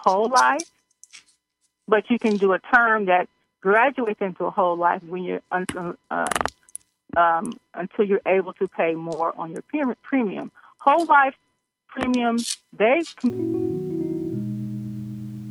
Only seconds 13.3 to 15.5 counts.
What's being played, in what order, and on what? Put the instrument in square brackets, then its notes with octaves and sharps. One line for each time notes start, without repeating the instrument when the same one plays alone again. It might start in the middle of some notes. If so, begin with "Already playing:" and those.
Already playing: [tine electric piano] A#2 A#3 C#4 F#4
E4
F#4
D#3 F#3 B3
E4
D#4
B2 G#3